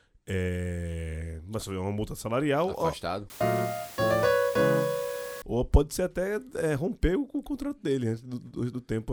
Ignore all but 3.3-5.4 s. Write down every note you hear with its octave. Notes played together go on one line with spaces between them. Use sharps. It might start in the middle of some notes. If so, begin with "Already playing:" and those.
A#2 F#3 A3 D#5 F5
A2 F3 A3 C#5
D5
B4 C#5
C#3 E3 G#3 B4 C#5